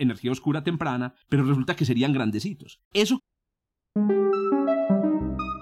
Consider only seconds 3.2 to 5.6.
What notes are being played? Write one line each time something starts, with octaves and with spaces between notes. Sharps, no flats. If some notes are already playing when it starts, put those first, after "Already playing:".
G#3
G4
E6
C#4
E5
G3
D#4
C2
D#6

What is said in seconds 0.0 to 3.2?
energía oscura temprana, pero resulta que serían grandecitos. ¿Eso